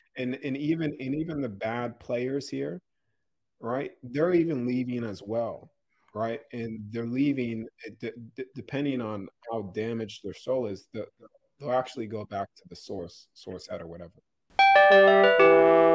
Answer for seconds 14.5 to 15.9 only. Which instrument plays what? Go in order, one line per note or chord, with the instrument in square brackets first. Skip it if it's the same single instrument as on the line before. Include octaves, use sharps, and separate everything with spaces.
[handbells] G5
D5
[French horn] G3 [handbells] D5
[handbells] E5
B4
[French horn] E3 [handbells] G4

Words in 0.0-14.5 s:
and and even and even the bad players here right they're even leaving as well right? And they're leaving d- d- depending on how damaged their soul is the, they'll actually go back to the source source head or whatever